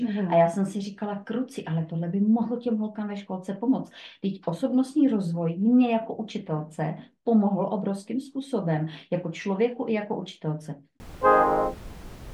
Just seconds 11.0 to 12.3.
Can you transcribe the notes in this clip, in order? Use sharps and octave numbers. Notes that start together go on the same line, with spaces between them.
F2 D#3 G#3 C4 G#4 C5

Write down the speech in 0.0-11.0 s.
Mm. A já jsem si říkala, kruci, ale tohle by mohlo těm holkám ve školce pomoct. Teď osobnostní rozvoj mě jako učitelce pomohl obrovským způsobem, jako člověku i jako učitelce